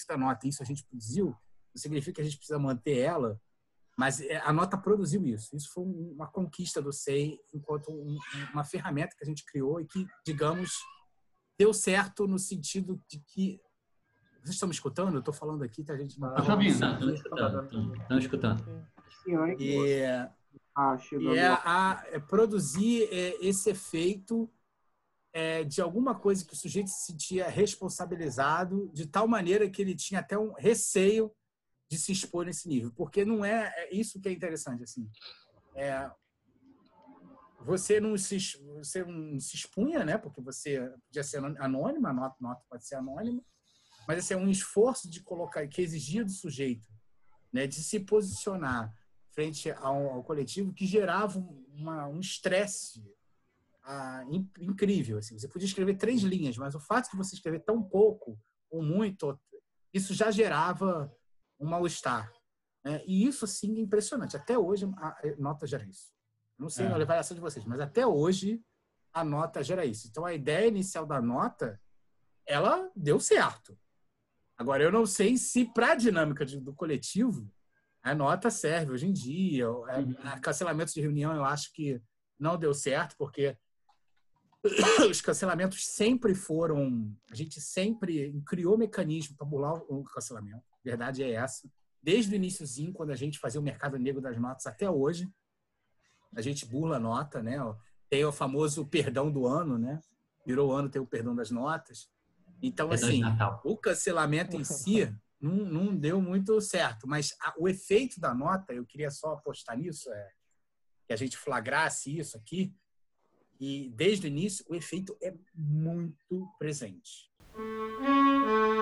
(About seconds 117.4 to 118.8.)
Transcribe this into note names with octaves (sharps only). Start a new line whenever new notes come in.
A3
C#4
A3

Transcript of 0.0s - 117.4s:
da nota, isso a gente produziu, significa que a gente precisa manter ela, mas é, a nota produziu isso. Isso foi uma conquista do SEI enquanto um, uma ferramenta que a gente criou e que, digamos, deu certo no sentido de que vocês estão me escutando? Eu estou falando aqui, tá, a gente não está ouvindo. Estão escutando. Estão escutando. E, ah, e é, a, é produzir é, esse efeito é, de alguma coisa que o sujeito se sentia responsabilizado de tal maneira que ele tinha até um receio de se expor nesse nível, porque não é, é isso que é interessante assim. É, você não se você não se expunha, né? Porque você podia ser anônimo, a nota, nota pode ser anônima, mas assim, é um esforço de colocar, que exigia do sujeito, né, de se posicionar frente ao, ao coletivo que gerava uma, um estresse ah, incrível. Assim. Você podia escrever três linhas, mas o fato de você escrever tão pouco ou muito, isso já gerava um mal-estar. Né? E isso, sim, é impressionante. Até hoje, a nota gera isso. Não sei é. na avaliação de vocês, mas até hoje a nota gera isso. Então, a ideia inicial da nota, ela deu certo. Agora, eu não sei se para a dinâmica do coletivo a nota serve hoje em dia. É, uhum. Cancelamento de reunião eu acho que não deu certo, porque os cancelamentos sempre foram. A gente sempre criou mecanismo para burlar o cancelamento. A verdade é essa. Desde o iníciozinho, quando a gente fazia o mercado negro das notas até hoje, a gente burla a nota, né? Tem o famoso perdão do ano, né? Virou o ano, tem o perdão das notas. Então, assim, o cancelamento em si não, não deu muito certo, mas a, o efeito da nota, eu queria só apostar nisso, é que a gente flagrasse isso aqui, e desde o início o efeito é muito presente.